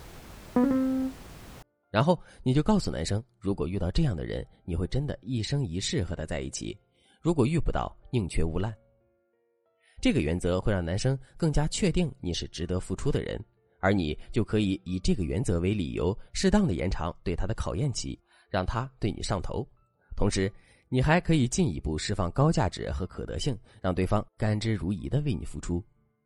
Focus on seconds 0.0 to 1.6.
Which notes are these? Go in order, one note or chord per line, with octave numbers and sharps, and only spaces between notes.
B3
C#4
C4